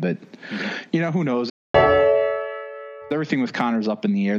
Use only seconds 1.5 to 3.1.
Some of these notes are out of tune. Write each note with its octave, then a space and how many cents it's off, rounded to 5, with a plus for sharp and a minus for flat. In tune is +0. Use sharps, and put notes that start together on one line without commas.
A4 -15 C#5 +35 E5 -20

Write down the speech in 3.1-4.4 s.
Everything with Conor's up in the air.